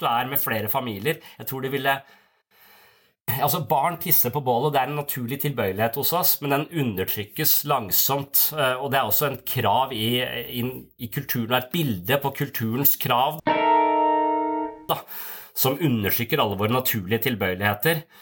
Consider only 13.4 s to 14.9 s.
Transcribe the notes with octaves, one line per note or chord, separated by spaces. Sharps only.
D#4 A4 A#4 E5